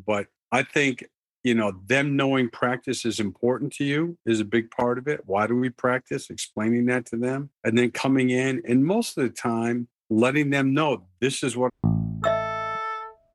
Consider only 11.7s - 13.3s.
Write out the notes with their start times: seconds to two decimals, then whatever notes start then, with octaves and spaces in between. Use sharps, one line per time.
11.84 A1
12.24 A4 D#5 E5 E6